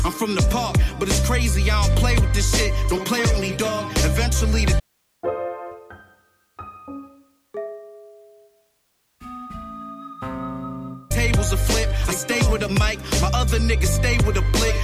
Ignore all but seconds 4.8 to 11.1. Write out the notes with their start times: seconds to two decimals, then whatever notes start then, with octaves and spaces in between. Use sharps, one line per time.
5.23 F4 A4 C5 D5 D#6
5.90 G6
6.59 D#6
6.88 C#4
7.54 G#4 E5
9.21 A3 B3 D#6
9.50 E3 A3 C#4
10.22 A#1 C3 F#3 D#4